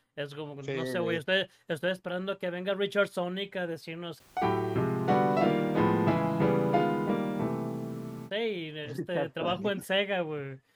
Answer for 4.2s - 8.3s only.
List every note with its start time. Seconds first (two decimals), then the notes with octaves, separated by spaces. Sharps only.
4.37 F#5
4.42 A2 F#3 A3 G4 G5
4.76 C3 F3 G#3
5.08 D3 G3 B3 F#4 F#5
5.37 E5
5.41 D#3 G3 A#3 F4 F5
5.75 A2 F3 G#3 B3
6.07 C#3 E3 G#3 E4 E5
6.40 C#3 E3 G3 B3
6.73 D#3 G#3 B3 F4 F5
7.06 D#3 G3 A#3
7.39 C3 E3 A3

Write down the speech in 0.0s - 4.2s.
Es como, Sí, no sé, güey, estoy, estoy esperando que venga Richard Sonic a decirnos,